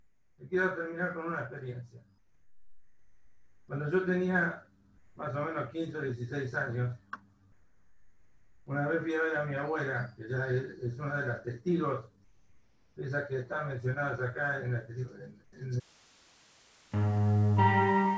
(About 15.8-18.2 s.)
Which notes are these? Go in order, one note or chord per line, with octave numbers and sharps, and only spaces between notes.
G#2
G3 G4 A#5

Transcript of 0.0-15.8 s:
Y quiero terminar con una experiencia. Cuando yo tenía más o menos 15 o 16 años, una vez fui a ver a mi abuela, que ya es una de las testigos, esas que están mencionadas acá en, en,